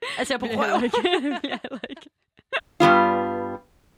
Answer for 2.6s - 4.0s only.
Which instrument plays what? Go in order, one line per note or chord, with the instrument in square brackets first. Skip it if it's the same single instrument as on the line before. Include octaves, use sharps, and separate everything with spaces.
[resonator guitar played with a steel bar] G2 G3 B3 F4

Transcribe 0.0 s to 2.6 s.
Altså, jeg på røv. ikke. Jeg heller ikke.